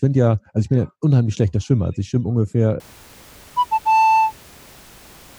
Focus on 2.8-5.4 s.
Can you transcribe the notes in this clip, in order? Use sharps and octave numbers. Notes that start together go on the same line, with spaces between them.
B5
A5
A5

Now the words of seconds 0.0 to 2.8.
finde ja, also ich bin ja unheimlich schlechter Schwimmer. Also ich schwimme ungefähr